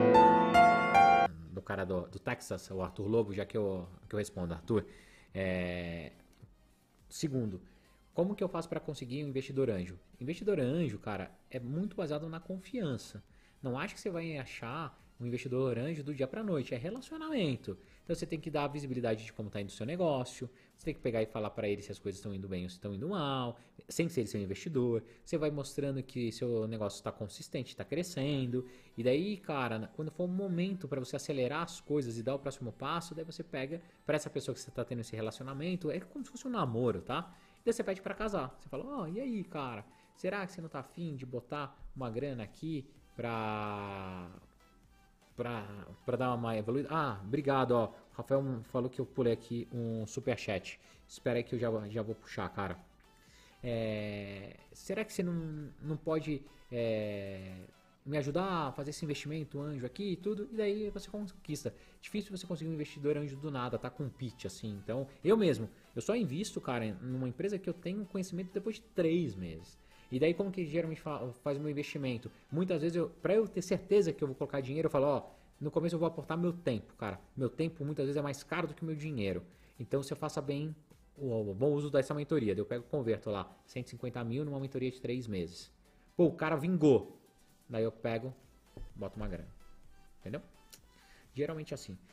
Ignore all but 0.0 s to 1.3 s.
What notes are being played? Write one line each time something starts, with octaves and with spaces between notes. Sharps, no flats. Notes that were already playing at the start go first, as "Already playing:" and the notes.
Already playing: A2 F3 B3
A5
F5
G5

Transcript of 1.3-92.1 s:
do cara do, do, Texas, o Arthur Lobo, já que eu, que eu respondo. Arthur, é... segundo, como que eu faço para conseguir um investidor anjo? Investidor anjo, cara, é muito baseado na confiança. Não acho que você vai achar um investidor anjo do dia para noite, é relacionamento. Então você tem que dar a visibilidade de como está indo o seu negócio, você tem que pegar e falar para ele se as coisas estão indo bem ou se estão indo mal, sem ser ele seu investidor. Você vai mostrando que seu negócio está consistente, está crescendo. E daí, cara, quando for um momento para você acelerar as coisas e dar o próximo passo, daí você pega para essa pessoa que você está tendo esse relacionamento, é como se fosse um namoro, tá? E daí você pede para casar. Você fala, ó, oh, e aí, cara? Será que você não tá afim de botar uma grana aqui pra para dar uma evoluída. Ah, obrigado, ó. O Rafael falou que eu pulei aqui um super chat. Espera aí que eu já, já vou puxar, cara. É, será que você não, não pode é, me ajudar a fazer esse investimento anjo aqui e tudo? E daí você conquista. Difícil você conseguir um investidor anjo do nada, tá com pitch assim. Então, eu mesmo, eu só invisto, cara, numa empresa que eu tenho conhecimento depois de três meses. E daí como que geralmente faz o meu investimento? Muitas vezes, eu, para eu ter certeza que eu vou colocar dinheiro, eu falo, ó, no começo eu vou aportar meu tempo, cara. Meu tempo muitas vezes é mais caro do que o meu dinheiro. Então se eu faça bem o, bom uso dessa mentoria, eu pego converto lá 150 mil numa mentoria de 3 meses. Pô, o cara vingou. Daí eu pego, boto uma grana. Entendeu? Geralmente assim.